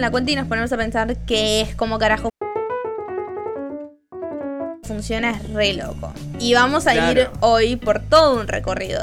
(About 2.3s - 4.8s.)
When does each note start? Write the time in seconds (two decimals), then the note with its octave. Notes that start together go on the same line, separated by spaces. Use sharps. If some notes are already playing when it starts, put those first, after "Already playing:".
2.41 G#4
2.56 A4
2.70 B4
2.85 A4
2.98 G#4
3.08 F#4
3.18 G#4
3.27 F#4
3.37 G#4
3.46 A4
3.56 C#4
3.70 D4
4.12 F#4
4.22 E4
4.31 D4
4.41 C#4
4.60 E4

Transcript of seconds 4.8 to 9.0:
funciona, es re loco. Y vamos a ir hoy por todo un recorrido